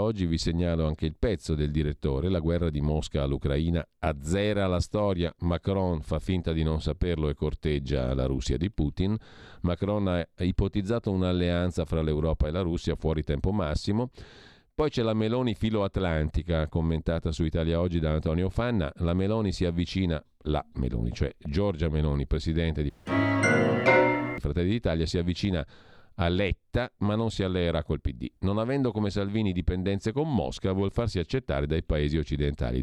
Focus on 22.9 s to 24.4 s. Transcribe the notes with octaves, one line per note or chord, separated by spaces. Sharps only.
G#2 C#4 E4
G#1 B2 A#3 F6 F#6 C7
D4 F#4 C5 D5 E5 A#5 C7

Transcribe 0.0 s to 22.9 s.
Oggi, vi segnalo anche il pezzo del direttore. La guerra di Mosca all'Ucraina azzera la storia. Macron fa finta di non saperlo e corteggia la Russia di Putin. Macron ha ipotizzato un'alleanza fra l'Europa e la Russia fuori tempo massimo. Poi c'è la Meloni filo-atlantica, commentata su Italia Oggi da Antonio Fanna. La Meloni si avvicina, la Meloni, cioè Giorgia Meloni, presidente di